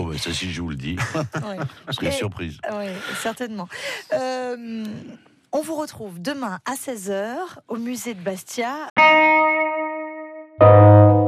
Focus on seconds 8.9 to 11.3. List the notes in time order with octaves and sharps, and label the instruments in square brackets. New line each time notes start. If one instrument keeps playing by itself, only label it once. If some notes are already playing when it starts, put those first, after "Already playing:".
[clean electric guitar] D#4
[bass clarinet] G#2 [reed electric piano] D#4 B4 D#5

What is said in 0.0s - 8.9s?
Bon, ben, ça, si je vous le dis, Ouais. Et- surprise. Oui, certainement. Euh, On vous retrouve demain à 16h au musée de Bastia.